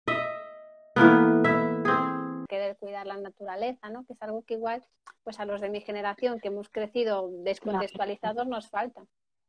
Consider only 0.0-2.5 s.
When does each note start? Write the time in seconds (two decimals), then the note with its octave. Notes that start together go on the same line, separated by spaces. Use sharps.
0.08 D#5 E5
0.96 A2 E3 A#3 B3
1.44 E4 E5
1.85 C4 G#4